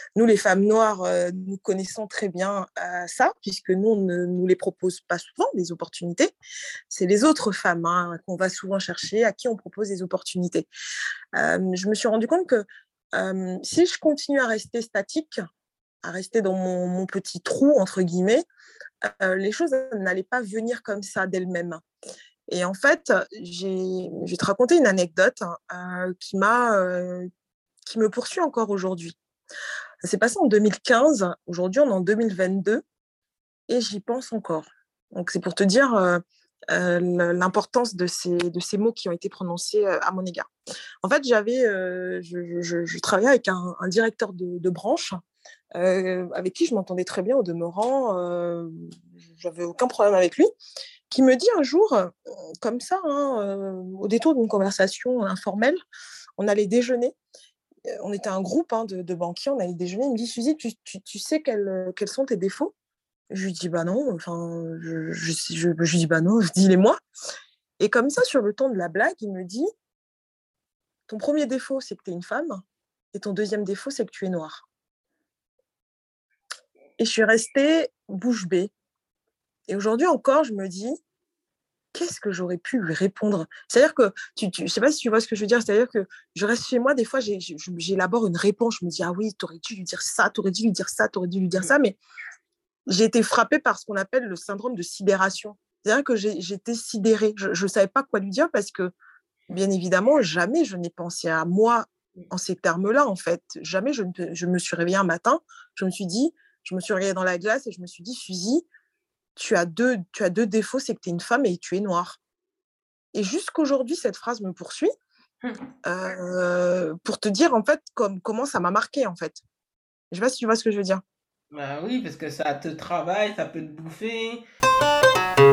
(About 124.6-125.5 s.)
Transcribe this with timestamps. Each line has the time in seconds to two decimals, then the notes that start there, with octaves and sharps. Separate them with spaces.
124.63 C5
124.81 D4
125.03 C5
125.15 F#3
125.37 C#3